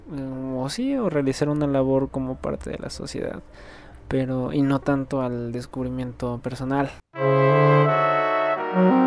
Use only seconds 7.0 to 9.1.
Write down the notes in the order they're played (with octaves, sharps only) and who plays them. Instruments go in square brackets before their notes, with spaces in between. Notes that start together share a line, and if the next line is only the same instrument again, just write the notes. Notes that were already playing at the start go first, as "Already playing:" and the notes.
[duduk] C#3 [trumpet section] E4 G#4 C5 E5
[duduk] D3
[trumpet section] D#4 F#4 A4 C#5 E5
G3 A#3 D#4 F#4 A#4
[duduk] F#3
C4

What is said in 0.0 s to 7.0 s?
o sí o realizar una labor como parte de la sociedad pero y no tanto al descubrimiento personal.